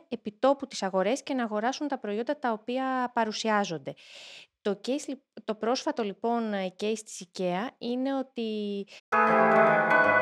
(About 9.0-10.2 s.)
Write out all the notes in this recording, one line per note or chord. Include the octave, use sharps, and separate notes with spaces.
A3 G#4 A4 B4
E3 F3 E4 G4
D#3 G#3
E3
D4 B4 C#6
G#2